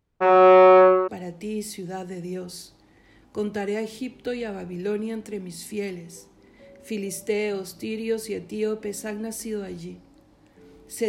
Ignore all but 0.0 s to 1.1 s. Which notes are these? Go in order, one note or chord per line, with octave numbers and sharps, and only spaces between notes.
F#3